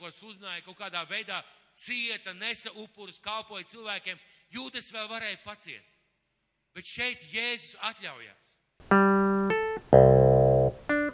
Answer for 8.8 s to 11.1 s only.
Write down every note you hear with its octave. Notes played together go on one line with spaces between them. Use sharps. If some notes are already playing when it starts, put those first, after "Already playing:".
G3
A4
C2
D4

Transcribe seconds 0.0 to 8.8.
ko sludināja, kaut kādā veidā cieta, nesa upurus, kalpoja cilvēkiem, jūdas vēl varēja paciest. Bet šeit Jēzus atļaujās,